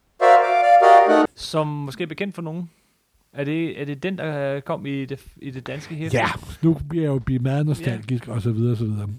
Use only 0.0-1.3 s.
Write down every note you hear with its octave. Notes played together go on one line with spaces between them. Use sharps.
F#4 A#4 C5 D5 E5 F5
F5 D6
D5 F5
F#4 G4 A#4 D5 D#5 F5
A3 D#4 A#4 F#5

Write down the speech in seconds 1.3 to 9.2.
Som måske er bekendt for nogen. Er det, er det den, der kom i det, i det danske hæfte? Ja, nu bliver jeg jo blive meget nostalgisk og så videre og så videre.